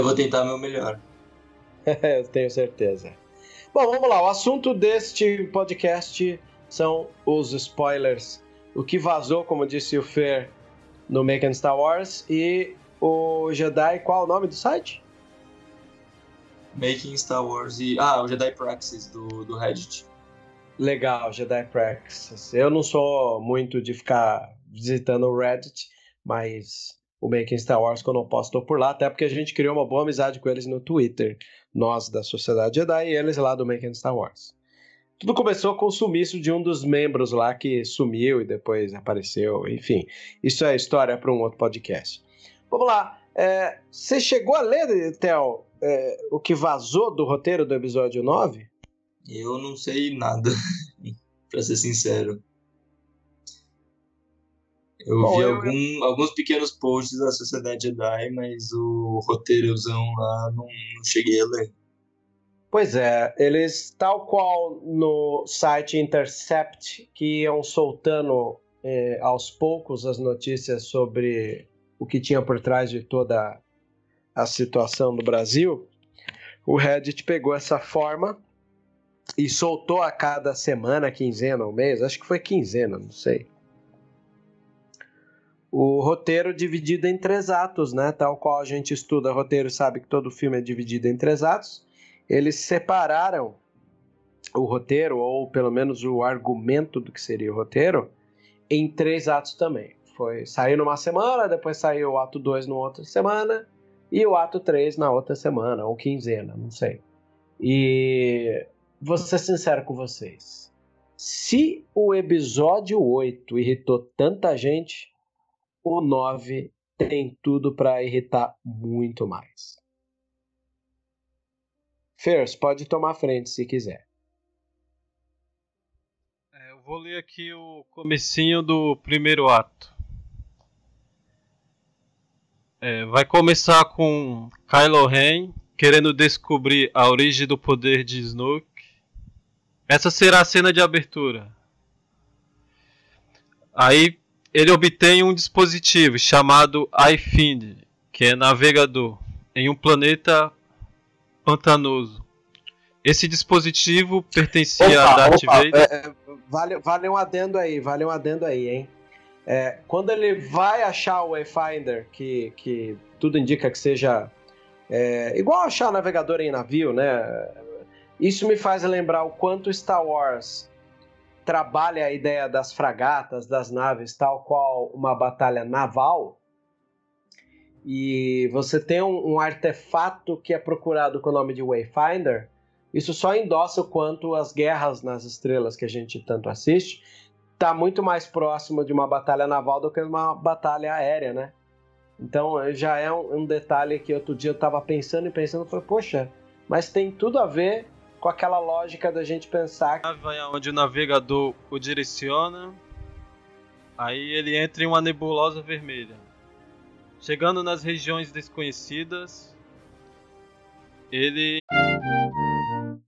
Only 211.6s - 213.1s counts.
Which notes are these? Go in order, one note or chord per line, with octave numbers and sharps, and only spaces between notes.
F2 D3 G3 D4 F5
C2 C3 G3 A#3 G5
D2 D3 A#3 A#5
A#2 A#3 D4